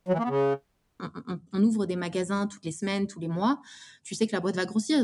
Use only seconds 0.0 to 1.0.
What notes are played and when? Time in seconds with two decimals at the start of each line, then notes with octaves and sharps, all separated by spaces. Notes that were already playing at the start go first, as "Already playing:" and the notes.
0.08 F#3
0.14 E3
0.19 A#3
0.24 B3
0.29 C#3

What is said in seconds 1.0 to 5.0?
on, ouvre des magasins toutes les semaines, tous les mois, tu sais que la boîte va grossir.